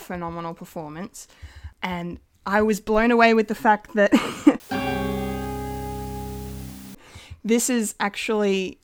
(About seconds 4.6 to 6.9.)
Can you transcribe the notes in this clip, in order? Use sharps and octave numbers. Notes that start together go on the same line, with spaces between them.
C2 G2 G3 C4 G4 G#4 C#5 G5